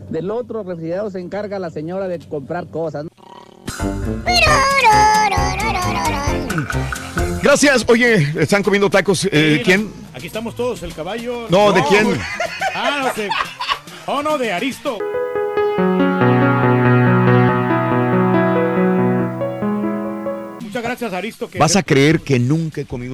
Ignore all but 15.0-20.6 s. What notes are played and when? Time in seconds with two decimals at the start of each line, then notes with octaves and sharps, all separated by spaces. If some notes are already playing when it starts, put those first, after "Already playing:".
Already playing: E4 G#4 B4
15.14 B4
15.35 G#4
15.57 G#4
15.78 F#3
16.00 C#4
16.21 B2
16.42 C#4
16.63 B2
16.85 B2
17.07 F#3
17.27 B2
17.49 B2
17.70 E4
17.91 B2
18.13 F#3
18.34 E4
18.56 B4
18.77 F#3
18.98 B2
19.20 E4
19.41 C#5
19.62 G#3
19.83 E4
20.05 C#5
20.26 C#5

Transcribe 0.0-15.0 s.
Del otro refrigerador se encarga la señora de comprar cosas. Gracias. Oye, ¿están comiendo tacos? Eh, ¿Quién? Aquí estamos todos, el caballo. No, ¿de quién? Ah, no sé. Oh, no, de Aristo.